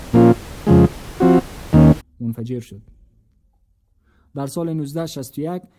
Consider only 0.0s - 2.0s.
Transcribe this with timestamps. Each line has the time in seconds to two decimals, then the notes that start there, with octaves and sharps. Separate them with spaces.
0.13 A#2 F3 A#3 C#4 F4
0.67 F2 C#3 F3 G#3
1.20 F3 C4 F#4
1.73 D#2 D#3 A#3 C#4